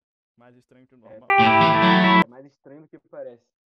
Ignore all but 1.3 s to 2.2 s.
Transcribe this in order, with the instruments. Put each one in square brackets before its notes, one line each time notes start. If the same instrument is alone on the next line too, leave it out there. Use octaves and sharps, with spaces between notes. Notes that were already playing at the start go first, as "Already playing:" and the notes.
Already playing: [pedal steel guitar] G4
[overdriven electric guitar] A2
[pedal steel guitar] E4
[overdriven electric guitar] E3
[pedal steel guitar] A3
[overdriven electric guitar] F#3
[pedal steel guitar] E4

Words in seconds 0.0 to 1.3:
Mais estranho que o É, normal.